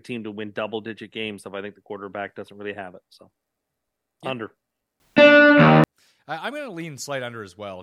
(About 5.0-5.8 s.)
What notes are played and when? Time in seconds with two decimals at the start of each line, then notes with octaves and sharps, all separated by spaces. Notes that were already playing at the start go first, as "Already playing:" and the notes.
5.18 D4
5.59 D#2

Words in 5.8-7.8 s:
I, I'm going to lean slight under as well,